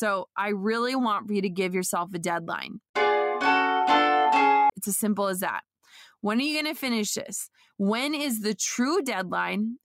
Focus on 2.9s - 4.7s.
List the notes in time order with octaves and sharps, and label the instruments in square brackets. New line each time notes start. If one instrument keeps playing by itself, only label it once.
[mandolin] B3 F4 G#4 D5
C#4 F#4 A4 F#5
B3 D4 F4 A4
C#4 G#4 A5